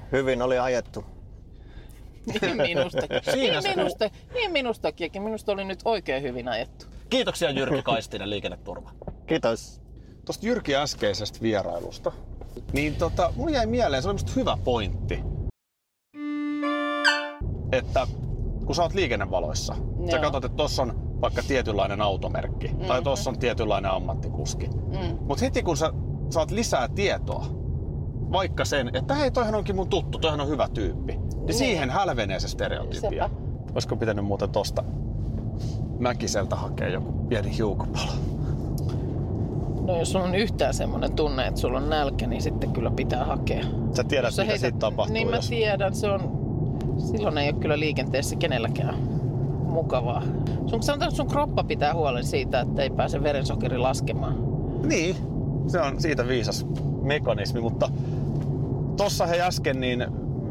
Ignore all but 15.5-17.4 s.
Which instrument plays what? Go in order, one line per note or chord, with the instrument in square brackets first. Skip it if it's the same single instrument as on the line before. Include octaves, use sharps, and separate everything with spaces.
[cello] D4
[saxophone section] F4 D5
[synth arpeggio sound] A5 F#6 G6